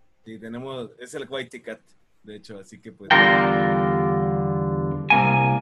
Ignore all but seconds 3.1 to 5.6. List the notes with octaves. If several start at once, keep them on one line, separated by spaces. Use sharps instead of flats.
E2 D3 G3 F4 A#4 G5
C2 A#3 G#5